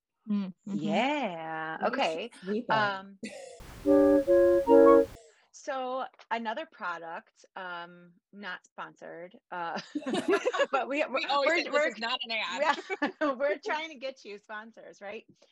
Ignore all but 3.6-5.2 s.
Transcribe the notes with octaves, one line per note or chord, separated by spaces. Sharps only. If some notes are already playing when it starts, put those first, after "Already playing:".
D4 G4 C#5
F4 C#5
C#4 E4 A#4 C#5 A#5
C#6